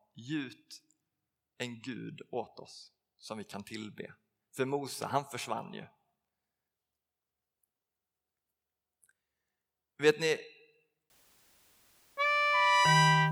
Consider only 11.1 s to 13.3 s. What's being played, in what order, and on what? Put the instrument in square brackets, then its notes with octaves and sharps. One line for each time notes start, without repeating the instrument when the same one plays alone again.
[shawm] D5
[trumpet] B5
[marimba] D#3 [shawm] G4